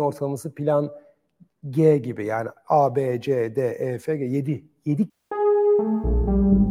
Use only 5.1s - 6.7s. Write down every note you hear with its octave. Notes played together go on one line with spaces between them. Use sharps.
G#4
A3
A#1
G3
G#1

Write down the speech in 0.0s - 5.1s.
ortalaması plan G gibi yani A, B, C, D, E, F, G 7. 7